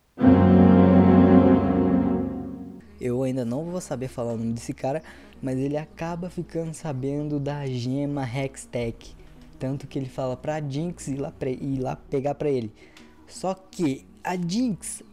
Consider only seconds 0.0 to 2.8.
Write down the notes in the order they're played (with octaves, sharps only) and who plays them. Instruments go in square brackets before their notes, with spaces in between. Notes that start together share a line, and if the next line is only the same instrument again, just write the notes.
[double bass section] G1 C#2 F#2 F#3 A#3 C4